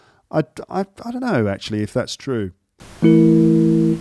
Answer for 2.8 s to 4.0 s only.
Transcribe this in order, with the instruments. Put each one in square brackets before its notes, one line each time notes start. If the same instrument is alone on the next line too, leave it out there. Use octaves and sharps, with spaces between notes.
[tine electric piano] E3 A3 E4 A#4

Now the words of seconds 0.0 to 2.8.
I, I, I don't know actually if that's true.